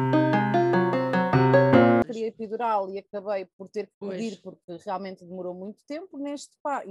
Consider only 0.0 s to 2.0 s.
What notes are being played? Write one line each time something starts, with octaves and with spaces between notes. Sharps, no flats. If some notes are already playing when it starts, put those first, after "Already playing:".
Already playing: C3
D#4
G#3
F4
F#3
C4
F#3
C3 F#4
C#5
A#2 C4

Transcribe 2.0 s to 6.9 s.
queria epidural e acabei por ter que Pois. pedir porque realmente demorou muito tempo neste parto,